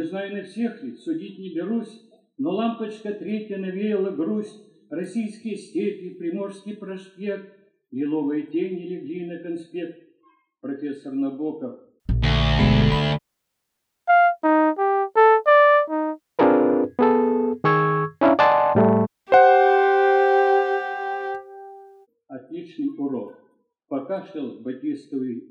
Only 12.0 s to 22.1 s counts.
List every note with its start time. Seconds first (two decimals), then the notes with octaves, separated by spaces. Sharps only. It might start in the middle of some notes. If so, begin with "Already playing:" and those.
12.09 A#1
12.23 D2
12.58 G1 B2 G#3
12.92 C#2 B3 B5
14.08 F5
14.43 D#4
14.78 G4
15.16 A4
15.46 D5
15.90 D#4
16.39 C4 D4 F4 G#4 A#4 B4
16.99 B3 G#4 A4
17.64 D#3 G#4 C#6 E6 G#6
18.21 C#4 D4 E4 E5 F5 A#5
18.39 D5 D#5 F#5 G#5 A5 C6
18.75 A2 G3 A3
19.32 G4 C5 F#5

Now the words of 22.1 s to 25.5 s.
отличный урок. Покашлял батистовый